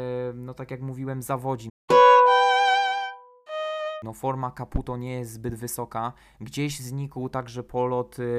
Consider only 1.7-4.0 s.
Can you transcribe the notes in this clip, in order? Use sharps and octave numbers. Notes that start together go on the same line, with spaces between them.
B4 C#5
G5
D#5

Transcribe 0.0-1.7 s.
no tak jak mówiłem, zawodzi.